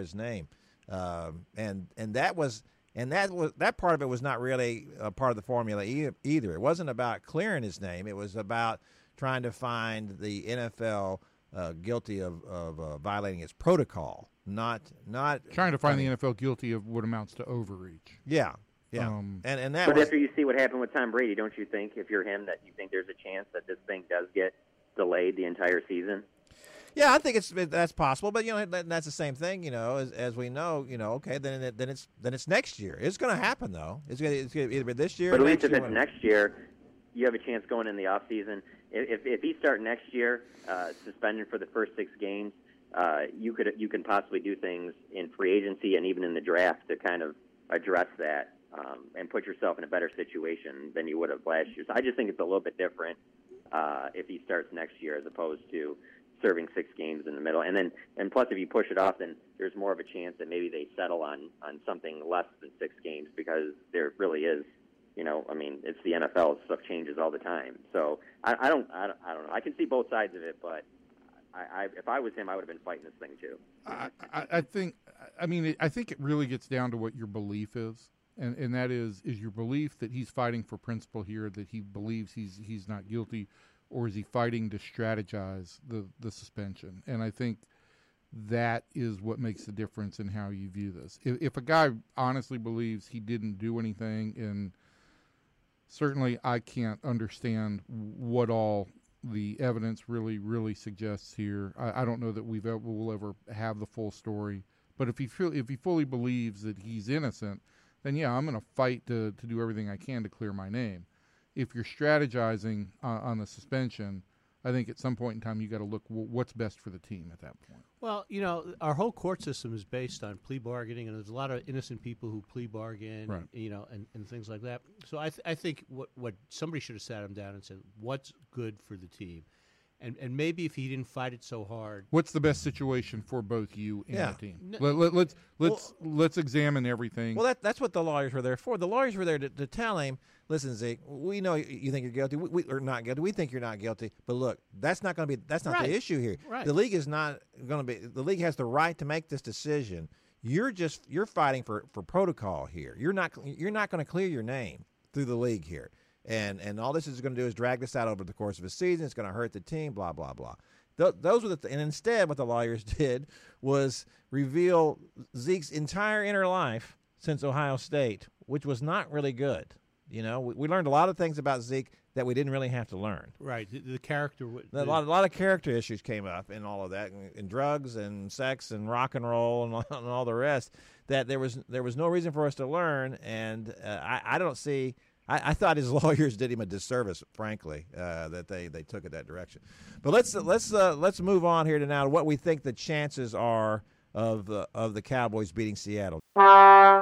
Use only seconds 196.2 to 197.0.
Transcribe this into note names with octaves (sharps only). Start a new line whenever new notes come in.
G3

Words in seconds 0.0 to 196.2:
his name." Um, and and that was and that was that part of it was not really a part of the formula e- either. It wasn't about clearing his name. It was about trying to find the NFL uh, guilty of of uh, violating its protocol, not not Trying to find the NFL guilty of what amounts to overreach. yeah yeah Um, and and that But was after you see what happened with Tom Brady, don't you think, if you're him, that you think there's a chance that this thing does get delayed the entire season? Yeah, I think it's that's possible, but you know that, that's the same thing. You know, as, as we know, you know, okay, then it, then it's then it's next year. It's going to happen though. It's going to it's gonna either be this year. But or at least next if it's next year, you have a chance going in the off season. If if he start next year, uh, suspended for the first six games, uh, you could you can possibly do things in free agency and even in the draft to kind of address that um, and put yourself in a better situation than you would have last year. So I just think it's a little bit different uh, if he starts next year as opposed to serving six games in the middle. And then and plus if you push it off, then there's more of a chance that maybe they settle on on something less than six games because there really is you know, I mean, it's the NFL. Stuff changes all the time. So I, I don't, I don't, I don't know. I can see both sides of it, but I, I, if I was him, I would have been fighting this thing too. I, I think, I mean, I think it really gets down to what your belief is, and and that is is your belief that he's fighting for principle here, that he believes he's he's not guilty, or is he fighting to strategize the the suspension? And I think that is what makes the difference in how you view this. If, if a guy honestly believes he didn't do anything, and certainly I can't understand what all the evidence really, really suggests here. I, I don't know that we've ever, will ever have the full story. But if he feel, if he fully believes that he's innocent, then yeah, I'm going to fight to to do everything I can to clear my name. If you're strategizing uh, on the suspension, I think at some point in time you got to look w- what's best for the team at that point. Well, you know, our whole court system is based on plea bargaining, and there's a lot of innocent people who plea bargain, Right. you know, and, and things like that. So I, th- I think what what somebody should have sat him down and said, what's good for the team, and and maybe if he didn't fight it so hard, What's the best situation for both you and Yeah. the team? N- Let, let, let's let's let's examine everything. Well, that, that's what the lawyers were there for. The lawyers were there to, to tell him, listen, Zeke, we know you- you think you're guilty. We, we, or not guilty. We think you're not guilty. But look, that's not going to be, that's not Right. the issue here. Right. The league is not going to be, the league has the right to make this decision. You're just, you're fighting for, for protocol here. You're not, you're not going to clear your name through the league here. And, and all this is going to do is drag this out over the course of a season. It's going to hurt the team, blah, blah, blah. Th- those were the th- and instead what the lawyers did was reveal Zeke's entire inner life since Ohio State, which was not really good. You know, we, we learned a lot of things about Zeke that we didn't really have to learn. right, the, the character. w- A lot, a lot of character issues came up in all of that, and, and drugs and sex and rock and roll and, all- and all the rest. That there was there was no reason for us to learn, and uh, I, I don't see. I, I thought his lawyers did him a disservice, frankly, uh, that they, they took it that direction. But let's let's uh, let's move on here to now what we think the chances are of the of the Cowboys beating Seattle,